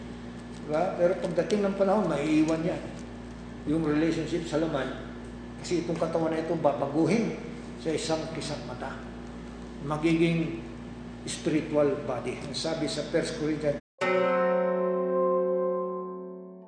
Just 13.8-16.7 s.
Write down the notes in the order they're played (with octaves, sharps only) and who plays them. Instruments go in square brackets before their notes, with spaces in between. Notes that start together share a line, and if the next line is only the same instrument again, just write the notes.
[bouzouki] F#3 A3 C4 [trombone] C5